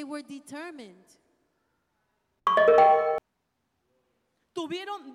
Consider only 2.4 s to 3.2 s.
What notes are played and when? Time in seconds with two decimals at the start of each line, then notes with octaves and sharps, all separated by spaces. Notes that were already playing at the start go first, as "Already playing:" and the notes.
2.47 C#6
2.57 D#5
2.68 A#4
2.78 G5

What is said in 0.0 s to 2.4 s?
were determined.